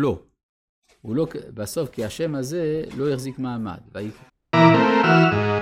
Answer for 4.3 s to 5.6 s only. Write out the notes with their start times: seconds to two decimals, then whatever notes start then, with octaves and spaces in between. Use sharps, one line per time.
4.53 A#2 E3 E4 A#5 D6
4.74 A3 A#3 C4
5.04 E3 F#4 E6 F6
5.32 G#2